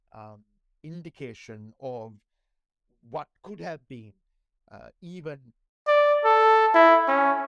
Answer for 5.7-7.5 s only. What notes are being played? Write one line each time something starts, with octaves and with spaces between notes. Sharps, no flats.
D5
A4
E4
C#4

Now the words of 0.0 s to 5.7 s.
um, indication of what could have been, uh, even